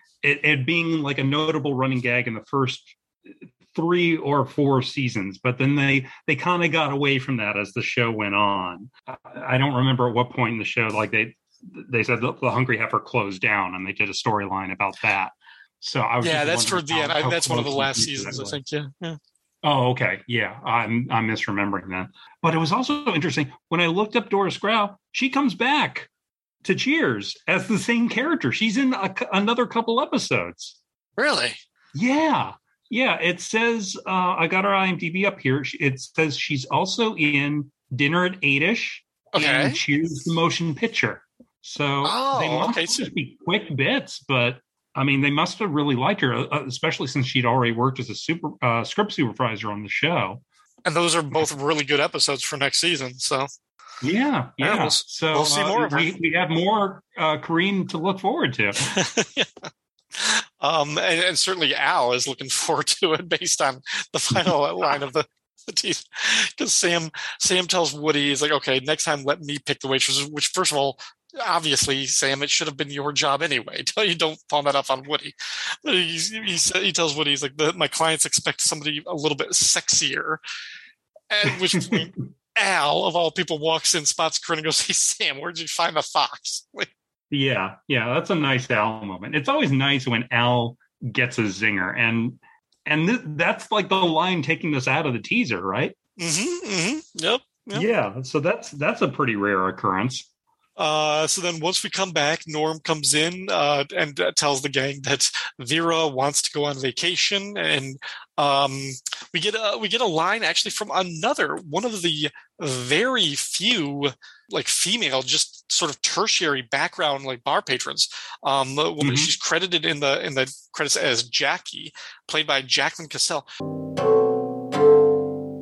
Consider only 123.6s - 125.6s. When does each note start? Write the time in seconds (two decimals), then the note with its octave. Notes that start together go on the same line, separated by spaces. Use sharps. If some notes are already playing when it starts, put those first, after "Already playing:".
Already playing: G2 D#3 C4
123.97 B2 F#3 A3 C4
124.72 G2 D3 G3 C4 F4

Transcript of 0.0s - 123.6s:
it, it being like a notable running gag in the first three or four seasons, but then they they kind of got away from that as the show went on. I, I don't remember at what point in the show, like they they said the, the Hungry Heifer closed down, and they did a storyline about that. So I was yeah, that's toward the end. I, that's one of the last seasons, I think. Yeah, yeah. Oh, okay. Yeah, I'm I'm misremembering that. But it was also interesting when I looked up Doris Grau. She comes back to Cheers as the same character. She's in a, another couple episodes. Really? Yeah, yeah. It says uh, I got her IMDb up here. It says she's also in Dinner at Eightish Okay. and Cheers the Motion Picture. So Oh, they must okay, just be quick bits, but I mean, they must have really liked her, uh, especially since she'd already worked as a super uh, script supervisor on the show. And those are both really good episodes for next season. So Yeah, Yeah, yeah. we'll- so we'll see uh, more we, we have more uh, Kareem to look forward to. um, and, and certainly Al is looking forward to it based on the final line of the, the teeth. Because Sam Sam tells Woody, he's like, okay, next time let me pick the waitress. Which, first of all, obviously, Sam, it should have been your job anyway. Tell you don't pawn that off on Woody. But he, he, he tells Woody, he's like, the, my clients expect somebody a little bit sexier. At which point, Al, of all people, walks in, spots Corinne, and goes, hey, Sam, where'd you find the fox? Like, Yeah, yeah, that's a nice Al moment. It's always nice when Al gets a zinger, and and th- that's like the line taking this out of the teaser, right? mm-hmm, mm-hmm, yep. Yep. Yeah, so that's that's a pretty rare occurrence. Uh, so then once we come back, Norm comes in uh, and uh, tells the gang that Vera wants to go on vacation, and um, we get a we get a line actually from another one of the very few like female, just sort of tertiary background like bar patrons. Um, the woman Mhm. she's credited in the in the credits as Jackie, played by Jacqueline Cassell.